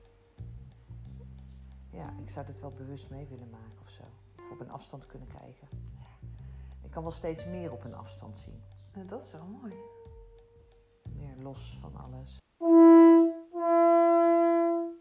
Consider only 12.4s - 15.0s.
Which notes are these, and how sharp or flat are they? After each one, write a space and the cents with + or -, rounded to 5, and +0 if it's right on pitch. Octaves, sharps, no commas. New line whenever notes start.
E4 +10
E4 +40